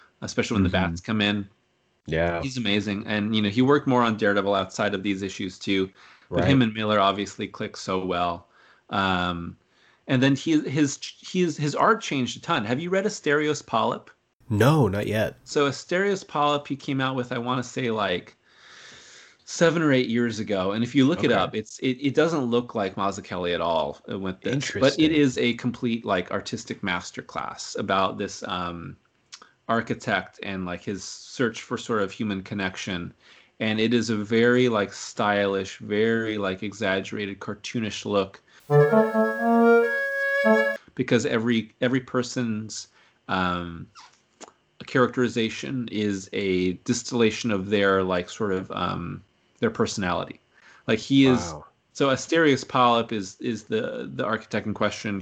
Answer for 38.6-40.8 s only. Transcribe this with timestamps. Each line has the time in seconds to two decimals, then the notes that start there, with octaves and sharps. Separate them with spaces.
38.70 D3 D5
38.78 C#5
38.87 A#4
38.92 A3
38.95 D5
38.99 C#5
39.14 A3
39.36 A#3
39.58 A#4
39.80 C#5
40.45 A3